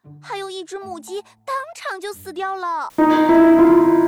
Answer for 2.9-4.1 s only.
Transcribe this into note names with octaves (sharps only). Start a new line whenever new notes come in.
D#4
E4
F4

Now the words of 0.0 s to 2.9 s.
还有一只母鸡当场就死掉了。